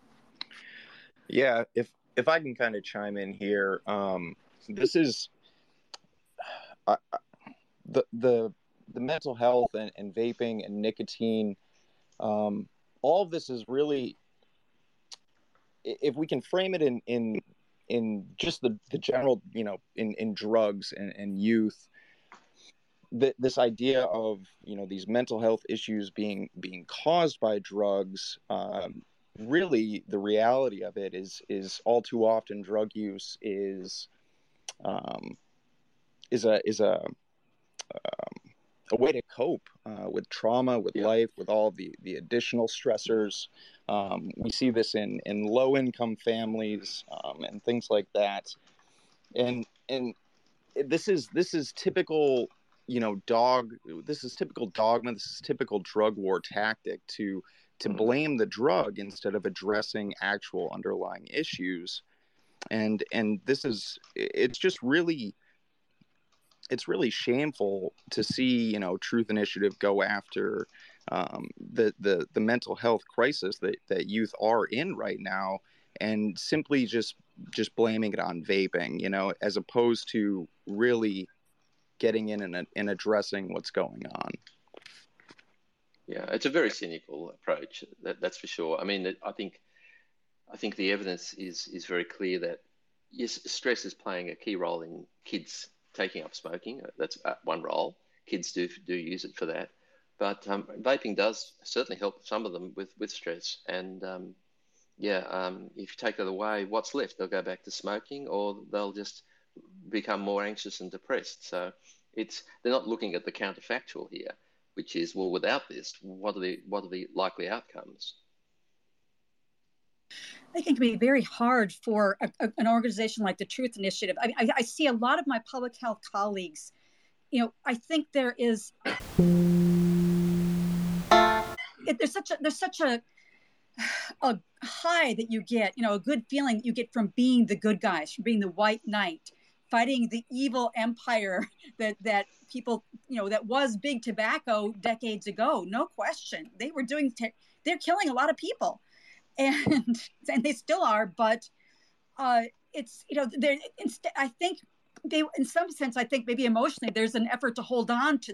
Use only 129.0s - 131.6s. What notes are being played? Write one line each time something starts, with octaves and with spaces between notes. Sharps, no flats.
F3
A3 F4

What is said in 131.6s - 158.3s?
it, there's such a there's such a a high that you get. You know, a good feeling you get from being the good guys, from being the white knight, fighting the evil empire that that people you know that was big tobacco decades ago. No question, they were doing. They're killing a lot of people, and and they still are, but uh, it's you know there i think they in some sense i think maybe emotionally there's an effort to hold on to